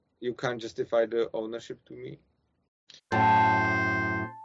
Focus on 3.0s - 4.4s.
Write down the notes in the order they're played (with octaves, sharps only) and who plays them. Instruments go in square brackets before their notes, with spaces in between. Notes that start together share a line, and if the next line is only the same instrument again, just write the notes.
[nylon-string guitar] F#2 A2 [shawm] C5 [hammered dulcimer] A5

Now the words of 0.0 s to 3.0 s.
you can't justify the ownership to me.